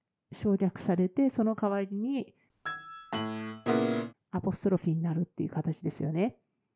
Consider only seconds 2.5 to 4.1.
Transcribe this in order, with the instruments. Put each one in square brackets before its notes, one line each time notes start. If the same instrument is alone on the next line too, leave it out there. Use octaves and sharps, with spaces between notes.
[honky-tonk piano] E6 G#6
A2 F#7
A#2 C#3 A#3 B3 E4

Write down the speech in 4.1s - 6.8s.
アポストロフィーになるっていう形ですよね。